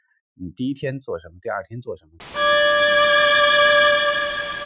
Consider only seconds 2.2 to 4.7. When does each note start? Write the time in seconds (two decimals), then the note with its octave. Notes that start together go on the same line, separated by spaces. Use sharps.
2.37 D5 G#6